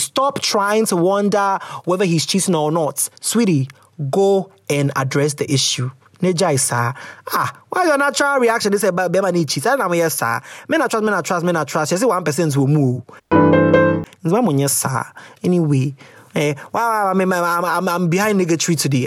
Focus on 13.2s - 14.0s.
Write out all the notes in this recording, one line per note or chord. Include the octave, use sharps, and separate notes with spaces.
G2 E3 A3 D4 B4
C5
C5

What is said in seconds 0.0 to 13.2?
Stop trying to wonder whether he's cheating or not. Sweetie, go and address the issue. Neja is Ah, why your natural reaction is about Bema ni cheat? I don't know yes, sir. Men not trust, men not trust, men not trust. You see one person will move.